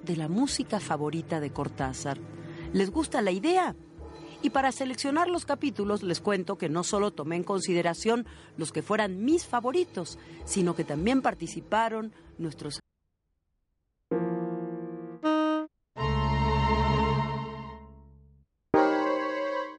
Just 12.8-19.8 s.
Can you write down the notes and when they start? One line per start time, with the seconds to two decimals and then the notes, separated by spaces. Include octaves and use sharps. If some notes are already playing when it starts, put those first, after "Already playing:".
14.11 E3 F3 A#3
15.24 D#4
15.98 C#2 A3 A#5 C6
18.74 D#4 G4 A#4 C5 C#5 B5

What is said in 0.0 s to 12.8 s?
de la música favorita de Cortázar. ¿Les gusta la idea? Y para seleccionar los capítulos les cuento que no solo tomé en consideración los que fueran mis favoritos, sino que también participaron nuestros